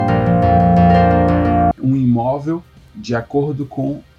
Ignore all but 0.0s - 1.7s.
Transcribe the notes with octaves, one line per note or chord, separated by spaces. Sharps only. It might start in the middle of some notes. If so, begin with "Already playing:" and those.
Already playing: G2 A#2 G3 A#3 D4 C5
A#1 A#4
F3
F2
F2
F2
D4 A#4 C5
A#3
A#1
A#3